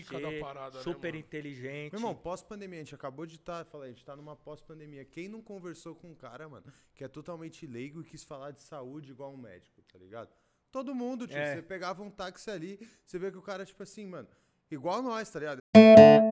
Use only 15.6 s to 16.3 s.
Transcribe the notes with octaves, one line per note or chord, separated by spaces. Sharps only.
A3
D3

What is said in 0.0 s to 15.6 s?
pica da parada, né, super mano? inteligente. Meu irmão, pós-pandemia, a gente acabou de estar, tá, falei, a gente tá numa pós-pandemia. Quem não conversou com um cara, mano, que é totalmente leigo e quis falar de saúde igual um médico, tá ligado? Todo mundo, tio, É. você pegava um táxi ali, você vê que o cara, tipo assim, mano, igual nós, tá ligado?